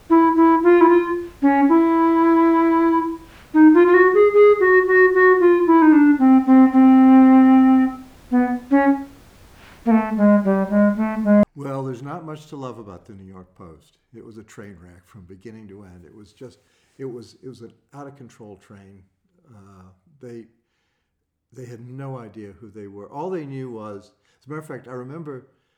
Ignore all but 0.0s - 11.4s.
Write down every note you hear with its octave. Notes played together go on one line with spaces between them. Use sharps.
E4
E4
F4
E4
F4
C#4
E4
D#4
F4
F4
F#4
G#4
G#4
F#4
F#4
F#4
F4
E4
D#4
D4
C4
C4
C4
B3
C#4
A#3
A3
G#3
G3
G#3
A3
G#3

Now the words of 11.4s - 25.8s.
Well, there's not much to love about the New York Post. It was a train wreck from beginning to end. It was just, it was, it was an out of control train. Uh, they, they had no idea who they were. All they knew was, as a matter of fact, I remember